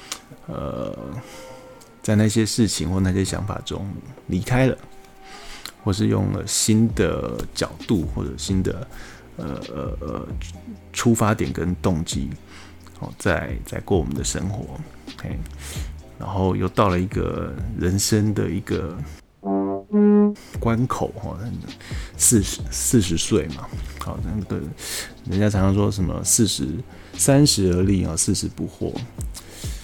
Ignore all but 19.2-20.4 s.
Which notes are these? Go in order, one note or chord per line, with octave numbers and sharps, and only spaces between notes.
G2
G#3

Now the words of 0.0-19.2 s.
呃在那些事情或那些想法中离开了，或是用了新的角度或者新的呃呃呃出发点跟动机，哦，在在过我们的生活然后又到了一个人生的一个。